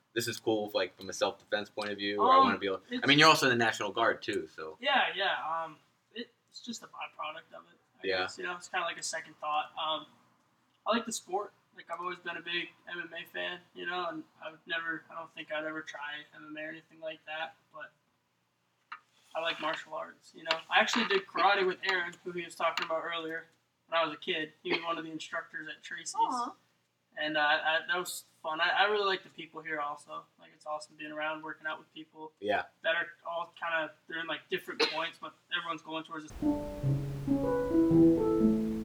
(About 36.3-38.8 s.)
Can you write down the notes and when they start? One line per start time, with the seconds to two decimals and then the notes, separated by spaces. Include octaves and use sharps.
36.42 D4
36.83 C#3
37.28 C#4
37.43 B4
37.71 E4
37.91 E3
38.17 A4
38.40 A3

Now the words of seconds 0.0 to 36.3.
This is cool, like from a self defense point of view. Or I Um, want to be able. I mean, you're also in the National Guard too, so Yeah, yeah. Um, it, it's just a byproduct of it. I Yeah. Guess, you know, it's kind of like a second thought. Um, I like the sport. Like I've always been a big MMA fan, you know, and I would never. I don't think I'd ever try MMA or anything like that. But I like martial arts. You know, I actually did karate with Aaron, who he was talking about earlier. When I was a kid, he was one of the instructors at Tracy's. Aw. and uh, I, that was fun. I, I really like the people here also. Like it's awesome being around, working out with people Yeah. that are all kind of they're in like different points, but everyone's going towards the